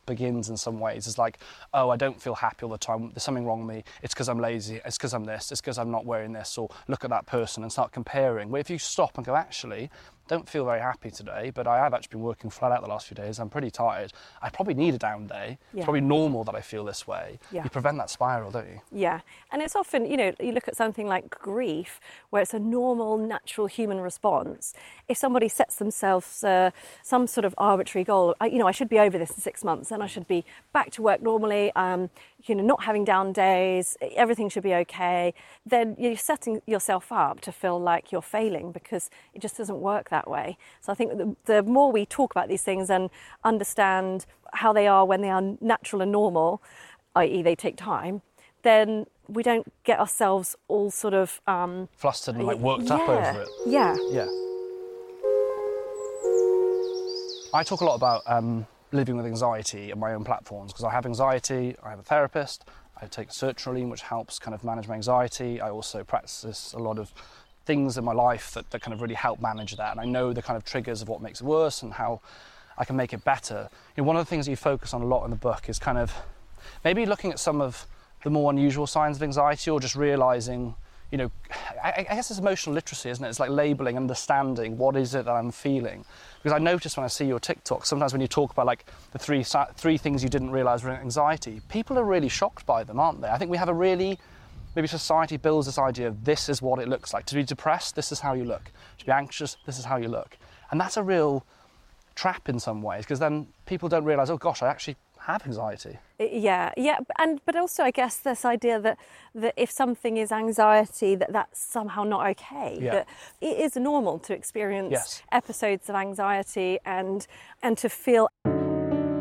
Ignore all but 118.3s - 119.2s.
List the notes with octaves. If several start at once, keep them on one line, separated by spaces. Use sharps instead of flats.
F#2 D3 D#4
D#4
D4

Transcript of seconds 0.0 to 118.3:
begins in some ways it's like oh i don't feel happy all the time there's something wrong with me it's because i'm lazy it's because i'm this it's because i'm not wearing this or look at that person and start comparing but if you stop and go actually don't feel very happy today but i have actually been working flat out the last few days. I'm pretty tired. I probably need a down day. Yeah. it's probably normal that i feel this way. Yeah. you prevent that spiral don't you? Yeah, and it's often, you know, you look at something like grief, where it's a normal, natural human response. If somebody sets themselves uh, some sort of arbitrary goal, I, you know, I should be over this in six months, and I should be back to work normally, um, you know, not having down days, everything should be okay, then you're setting yourself up to feel like you're failing because it just doesn't work that way. So I think the, the more we talk about these things and understand how they are when they are natural and normal, i.e., they take time, then we don't get ourselves all sort of um, flustered and like worked up over it Yeah, Yeah. I talk a lot about um, living with anxiety on my own platforms because I have anxiety, I have a therapist, I take sertraline, which helps kind of manage my anxiety. I also practice a lot of things in my life that, that kind of really help manage that. And I know the kind of triggers of what makes it worse and how I can make it better. You know, one of the things you focus on a lot in the book is kind of maybe looking at some of the more unusual signs of anxiety or just realizing you know I, I guess it's emotional literacy isn't it it's like labeling understanding what is it that i'm feeling because i notice when i see your tiktok sometimes when you talk about like the three three things you didn't realize were anxiety people are really shocked by them aren't they i think we have a really maybe society builds this idea of this is what it looks like to be depressed this is how you look to be anxious this is how you look and that's a real trap in some ways because then people don't realise, oh gosh, I actually have anxiety. Yeah, yeah, and but also I guess this idea that that if something is anxiety, that that's somehow not okay. Yeah. That it is normal to experience Yes. episodes of anxiety and and to feel